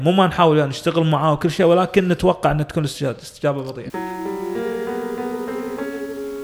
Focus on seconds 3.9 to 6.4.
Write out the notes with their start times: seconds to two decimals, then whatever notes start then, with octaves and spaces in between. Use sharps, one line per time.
3.93 F#3 E4
4.10 F4
4.17 E4
4.25 G3
4.40 F4
4.55 A#3
4.63 G#4
4.70 A4
4.79 G#4
4.87 B3 A4
4.93 G#4
5.01 A4
5.09 G#4
5.17 B3 A4
5.24 G#4
5.31 A4
5.39 G#4
5.46 C4 A4
5.53 G#4
5.62 A4
5.69 G#4
5.77 C#4 A4
5.84 G#4
5.92 A4
5.99 G#4
6.08 A4
6.15 G#4